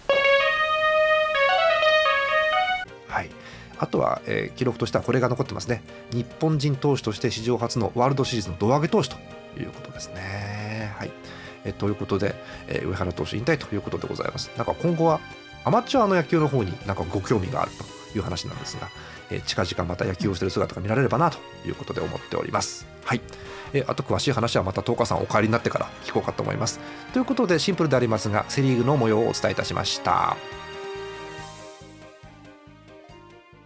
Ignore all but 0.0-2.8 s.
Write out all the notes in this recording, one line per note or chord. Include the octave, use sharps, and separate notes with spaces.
C#5
C#5
D#5
C#5
F#5
E5
D#5
D#5
C#5
D#5
F#5